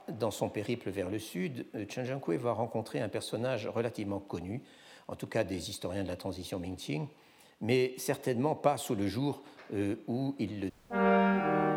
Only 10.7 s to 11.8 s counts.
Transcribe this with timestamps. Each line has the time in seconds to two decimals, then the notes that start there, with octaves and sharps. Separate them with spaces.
10.92 G3 A#3
11.37 D#3 G3 F#4